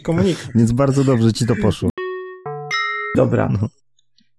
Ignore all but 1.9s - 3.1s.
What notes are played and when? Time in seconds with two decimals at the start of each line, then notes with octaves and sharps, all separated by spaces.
1.98 F#4
2.46 D3
2.71 G#4 E6 A#6 C7